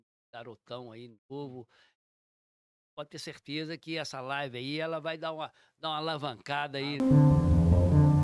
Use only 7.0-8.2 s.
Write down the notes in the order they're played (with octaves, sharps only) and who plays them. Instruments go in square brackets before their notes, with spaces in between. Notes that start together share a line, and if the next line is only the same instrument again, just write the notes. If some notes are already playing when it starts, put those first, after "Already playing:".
Already playing: [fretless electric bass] C4
D3
E2
E2
F2
D3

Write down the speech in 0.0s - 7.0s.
garotão aí novo. Pode ter certeza que essa live aí, ela vai dar uma, dar uma alavancada aí,